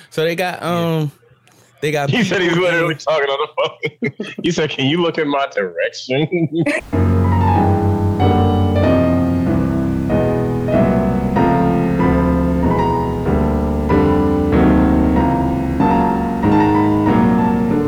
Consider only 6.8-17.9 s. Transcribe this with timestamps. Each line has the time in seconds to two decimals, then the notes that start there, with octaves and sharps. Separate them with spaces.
6.93 F#2 C#3 F3 A#3
7.24 B5
7.32 A#5
7.41 A5
7.48 G#5
7.55 G2 E3 G#3 G5
8.19 F#2 D3 G3 A#3 F#5
8.76 D5
8.82 E2 C3 F3 D#5
9.46 C2 C3 E3
10.09 E2 B2 G#3 B3 D#5
10.68 D#5
10.72 C2 A#2 F#3 B3 E5
11.36 C#2 C3 F3 A3 A#5
11.99 D2 C3 F3 B5
12.62 E2 B2 G#3 B3 A#5
12.70 B5
12.79 A#5
13.25 D2 D3 G3 A#3
13.89 F2 D3 G3 B5
14.52 D2 C3 D#3 F#3 A#3
15.16 C#2 C3 E3 A#5
15.80 C#2 C#3 F#3 A#3 A5
15.91 A#5
16.01 A5
16.43 G#2 D#3 G#3 A#5
16.52 A5
16.60 A#5
16.75 B5
17.06 C2 A#2 F#3 A#3 A#5
17.38 A5
17.71 D3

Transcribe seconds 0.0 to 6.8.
So they got um, they got. He said he's literally talking on the phone. he said, "Can you look in my direction?"